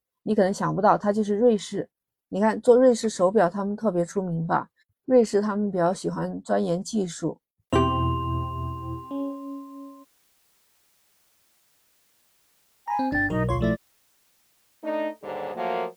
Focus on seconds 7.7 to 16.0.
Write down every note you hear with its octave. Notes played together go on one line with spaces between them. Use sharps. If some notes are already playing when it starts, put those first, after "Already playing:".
E2 B2 C4 E4 G4 C6 F7
C#4
G#5 A#5 B5
C4
G1 D4 G5 A6
B1 F#3 D#4 A#4
D2 F4 C#5 C6
F3 A3 E4 D5
A3 D4 D#4
D#2 G#2 D3 G3 G#4
F3 F#3 A3 A#3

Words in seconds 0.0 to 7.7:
你可能想不到，它就是瑞士。你看做瑞士手表，他们特别出名吧？瑞士他们比较喜欢钻研技术，